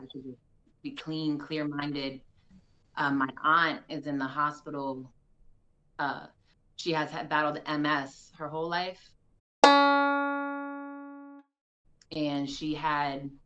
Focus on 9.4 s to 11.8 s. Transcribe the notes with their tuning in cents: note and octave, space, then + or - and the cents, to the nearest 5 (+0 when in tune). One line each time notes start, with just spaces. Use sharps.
C#4 +30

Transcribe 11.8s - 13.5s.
and she had